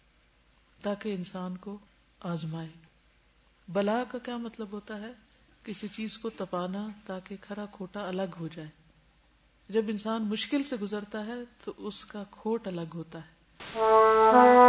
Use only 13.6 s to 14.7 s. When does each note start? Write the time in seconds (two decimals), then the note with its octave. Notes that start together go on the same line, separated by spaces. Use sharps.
13.76 A3
14.31 B3